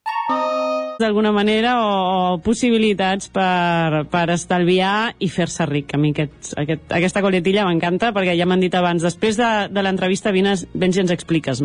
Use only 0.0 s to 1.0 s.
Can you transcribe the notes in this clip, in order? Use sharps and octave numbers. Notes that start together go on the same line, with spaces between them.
A5 A#5 C#6
C4 D#5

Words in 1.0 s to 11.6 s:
d'alguna manera o, o possibilitats per, per estalviar i fer-se ric. A mi aquest, aquest, aquesta coletilla m'encanta perquè ja m'han dit abans, després de, de l'entrevista vines, vens i ens expliques,